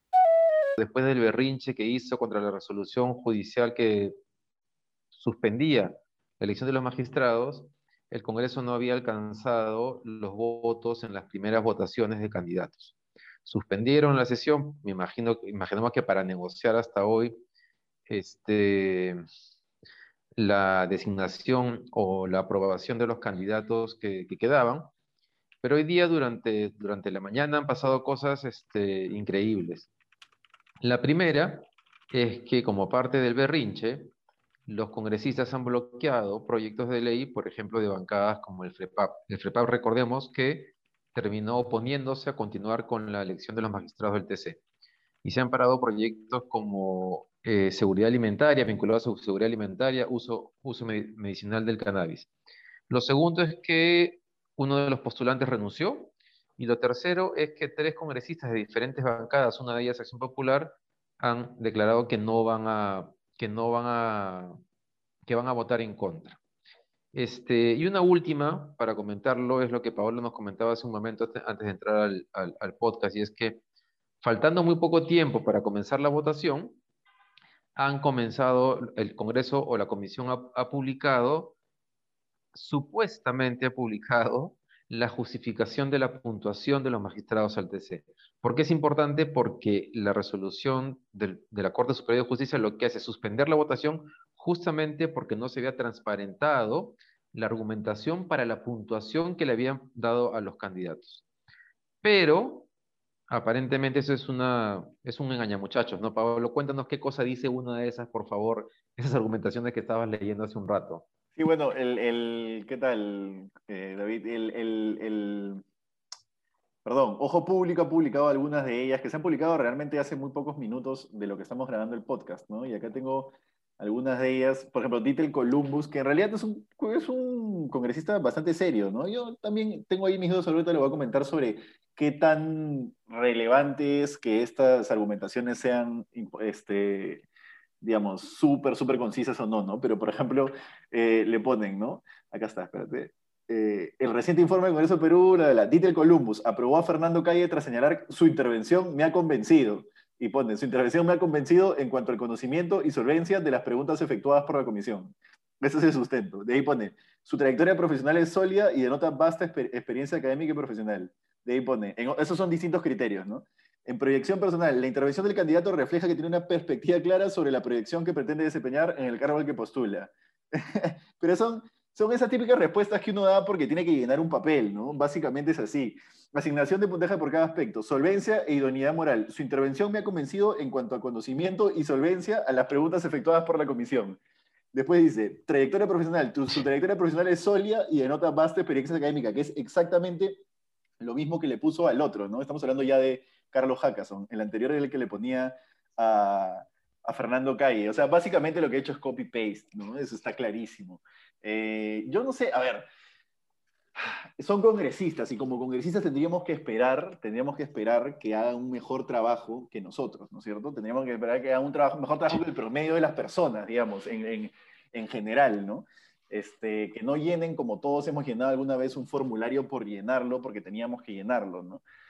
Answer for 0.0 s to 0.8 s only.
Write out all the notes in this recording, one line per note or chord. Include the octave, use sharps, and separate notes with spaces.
F#5
E5
D#5
C#5